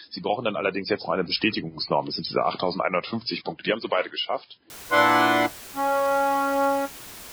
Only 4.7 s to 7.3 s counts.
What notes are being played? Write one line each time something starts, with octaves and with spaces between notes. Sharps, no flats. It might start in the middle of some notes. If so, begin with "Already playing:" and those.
A#2 D4 E4 B4 F#5 C6
C#4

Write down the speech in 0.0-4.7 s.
Sie brauchen dann allerdings jetzt noch eine Bestätigungsnorm. Das sind diese 8150 Punkte. Die haben sie beide geschafft.